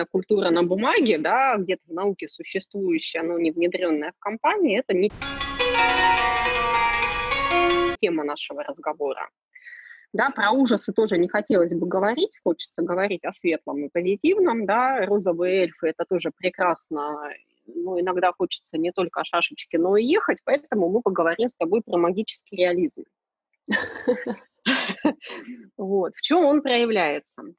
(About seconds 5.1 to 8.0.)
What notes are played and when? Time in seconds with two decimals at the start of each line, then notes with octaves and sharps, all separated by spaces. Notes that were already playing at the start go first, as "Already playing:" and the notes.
5.22 C#4
5.40 C#4
5.59 C#4 B4
5.74 F#4 A#4
5.89 B4
5.97 F#4
6.03 A#4
6.17 A#3 B4
6.36 A#3
6.45 B4
6.55 A#3
6.73 G#4 A#4
6.93 A#3
7.02 B4
7.12 A#3
7.31 C#4 C#5
7.50 F4
7.70 C#4